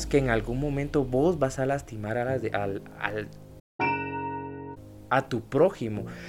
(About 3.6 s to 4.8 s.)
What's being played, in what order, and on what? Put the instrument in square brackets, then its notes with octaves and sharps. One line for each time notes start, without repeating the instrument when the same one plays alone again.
[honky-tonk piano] F#1 A#5 F#6 D7 E7